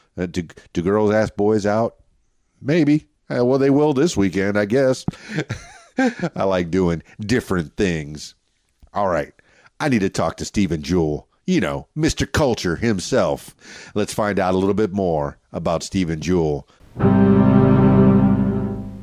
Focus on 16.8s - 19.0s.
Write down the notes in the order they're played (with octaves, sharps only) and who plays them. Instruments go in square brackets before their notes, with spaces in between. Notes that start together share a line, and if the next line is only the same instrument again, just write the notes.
[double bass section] G#1 C3 G3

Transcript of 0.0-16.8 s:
Uh, do, do girls ask boys out? Maybe. Uh, well, they will this weekend, I guess. I like doing different things. All right. I need to talk to Steven Jewel you know, Mr. Culture himself. Let's find out a little bit more about Steven Jewel.